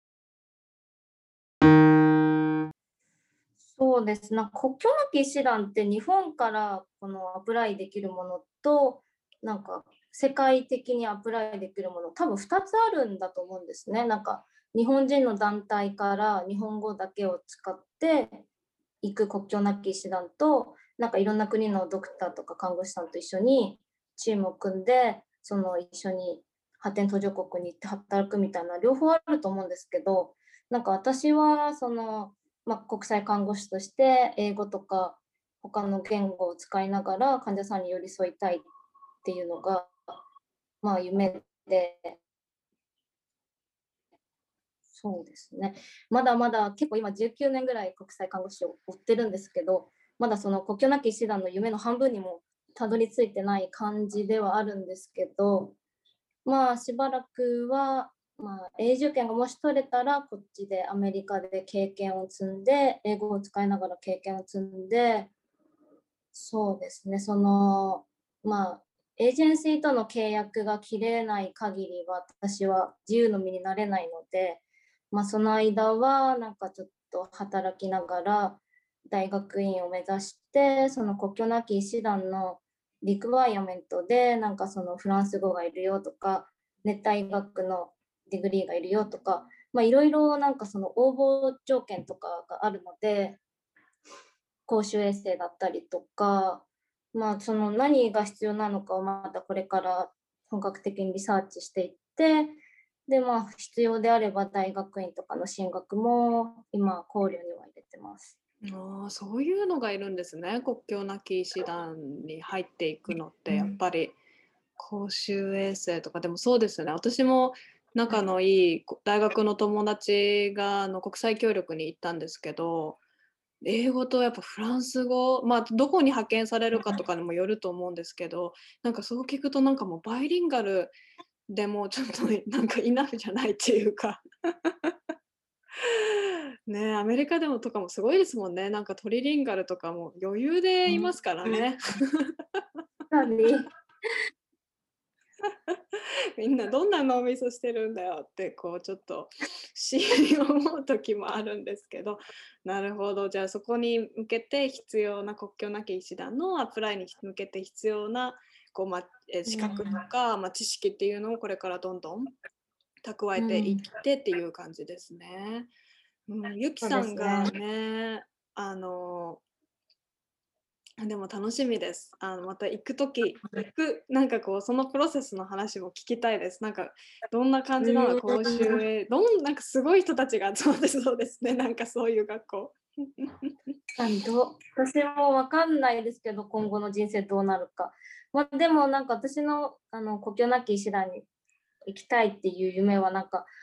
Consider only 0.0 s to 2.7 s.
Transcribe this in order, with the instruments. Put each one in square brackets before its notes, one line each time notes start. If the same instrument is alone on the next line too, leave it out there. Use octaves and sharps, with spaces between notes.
[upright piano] D#3